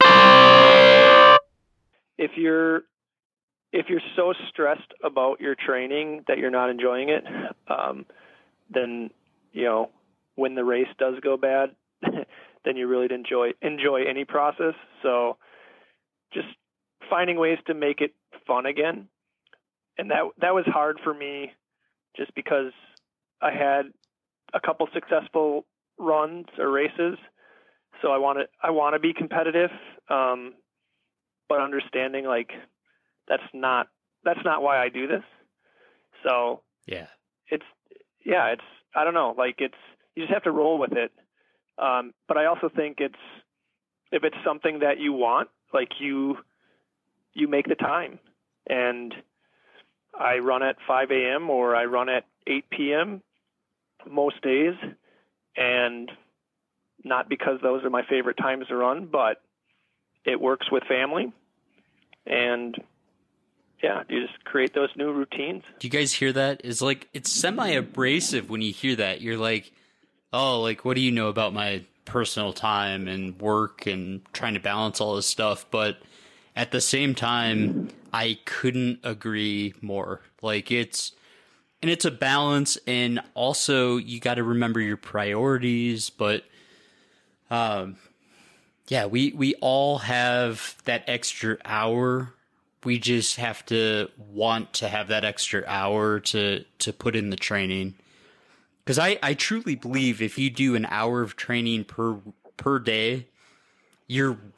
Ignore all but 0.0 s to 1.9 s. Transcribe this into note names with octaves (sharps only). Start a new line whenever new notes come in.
C5 D5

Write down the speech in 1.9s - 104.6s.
if you're if you're so stressed about your training that you're not enjoying it, um, then you know when the race does go bad, then you really didn't enjoy enjoy any process. So just finding ways to make it fun again, and that that was hard for me, just because I had a couple successful runs or races. So I want to I want to be competitive, um, but understanding like that's not that's not why I do this. So Yeah. it's yeah, it's I don't know, like it's you just have to roll with it. Um, but I also think it's if it's something that you want, like you you make the time. And I run at 5 a.m. or I run at 8 p.m. most days, and not because those are my favorite times to run, but it works with family, and yeah, you just create those new routines. Do you guys hear that? It's like it's semi abrasive when you hear that. You're like, oh, like what do you know about my personal time and work and trying to balance all this stuff? But at the same time, I couldn't agree more. Like it's and it's a balance and also you got to remember your priorities, but um Yeah, we we all have that extra hour. We just have to want to have that extra hour to to put in the training. Cuz I I truly believe if you do an hour of training per per day, you're